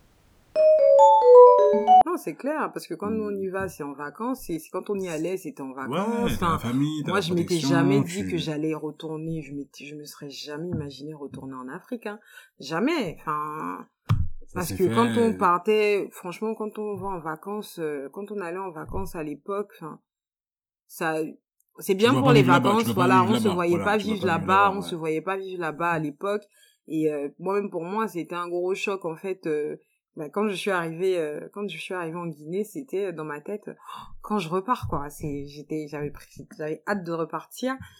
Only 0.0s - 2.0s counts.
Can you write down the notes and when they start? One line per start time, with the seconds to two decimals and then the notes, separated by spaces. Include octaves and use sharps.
0.56 D#5
0.79 C#5
0.99 A5
1.22 B4
1.35 B5
1.46 D5
1.59 G#4
1.73 A3
1.87 F#5